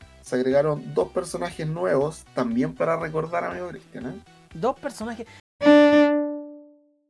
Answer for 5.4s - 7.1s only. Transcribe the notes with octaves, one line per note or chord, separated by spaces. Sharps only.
D4